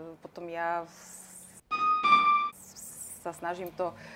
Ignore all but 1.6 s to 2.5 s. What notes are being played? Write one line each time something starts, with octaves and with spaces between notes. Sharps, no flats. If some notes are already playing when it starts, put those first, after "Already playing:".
D#6
D6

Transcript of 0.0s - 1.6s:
potom ja